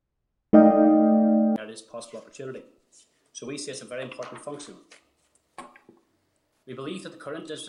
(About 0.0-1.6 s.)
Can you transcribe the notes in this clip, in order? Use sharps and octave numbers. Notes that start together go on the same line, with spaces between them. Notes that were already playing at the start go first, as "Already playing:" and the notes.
A3 D#4 D5 D#5 F5 G5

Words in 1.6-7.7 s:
earliest possible opportunity. So we see it's a very important function. We believe that the current